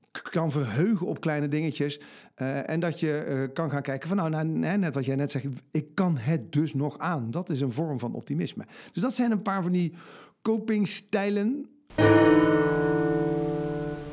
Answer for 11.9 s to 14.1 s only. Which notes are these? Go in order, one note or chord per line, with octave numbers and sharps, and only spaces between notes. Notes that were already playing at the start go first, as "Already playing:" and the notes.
D3 E3 D#4